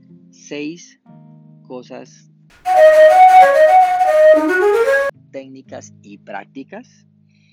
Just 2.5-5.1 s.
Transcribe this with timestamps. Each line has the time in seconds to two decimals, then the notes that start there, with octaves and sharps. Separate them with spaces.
2.66 F#5
2.76 D#5
2.93 D#5
3.10 F#5
3.28 F#5
3.40 C#5
3.54 D#5
3.68 F#5
3.80 F#5
4.00 F#5
4.06 D#5
4.35 D#4
4.48 F#4
4.61 G#4
4.73 A#4
4.86 C#5